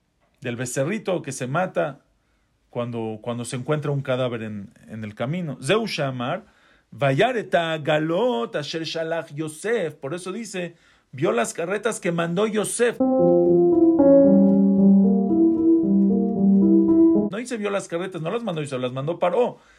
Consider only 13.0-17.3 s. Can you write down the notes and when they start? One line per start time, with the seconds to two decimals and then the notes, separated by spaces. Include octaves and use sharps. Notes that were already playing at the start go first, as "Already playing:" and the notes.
Already playing: C4
13.19 F3
13.46 F3
13.72 E4
13.99 C#4
14.24 G3
14.51 G3
14.78 G3
15.04 A#3
15.29 E4
15.57 E4
15.83 G3
16.09 A#3
16.36 G3
16.62 E4
16.88 E4
17.15 G#3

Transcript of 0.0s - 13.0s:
del becerrito que se mata cuando, cuando se encuentra un cadáver en, el camino. Zeu Shamar, Vayareta Galot Asher Shalach Yosef. Por eso dice, vio las carretas que mandó Yosef.